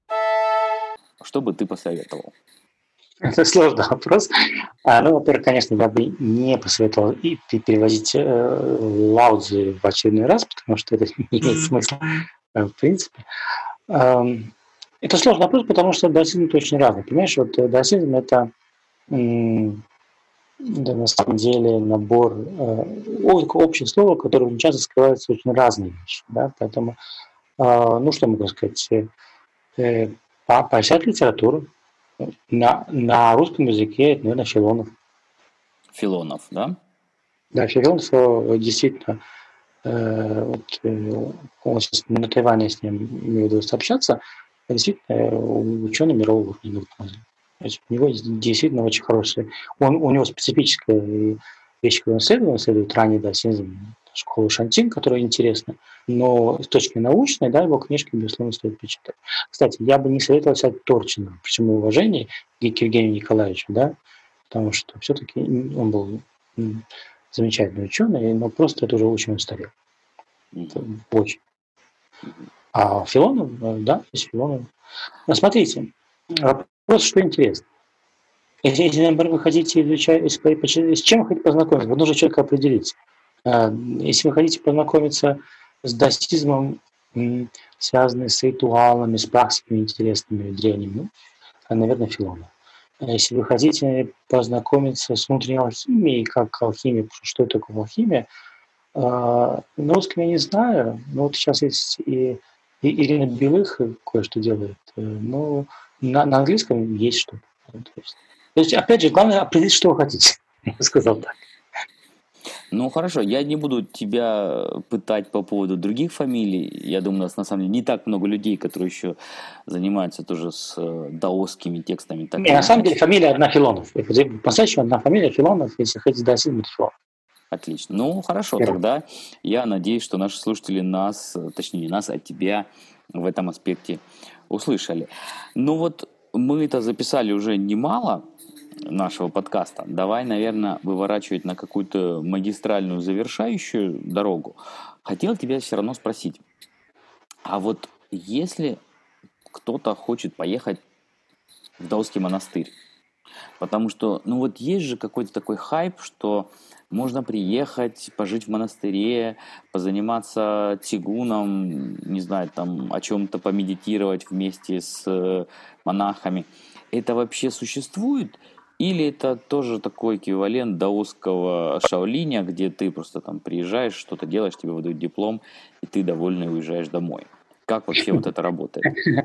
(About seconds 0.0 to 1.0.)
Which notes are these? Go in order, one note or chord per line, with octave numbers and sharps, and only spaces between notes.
A4 E5